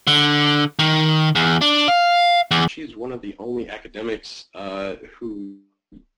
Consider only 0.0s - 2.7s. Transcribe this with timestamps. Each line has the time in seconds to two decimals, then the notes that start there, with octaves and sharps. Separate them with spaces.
0.07 D3
0.79 D#3
1.35 E2
1.61 D4
1.88 F5
2.51 E2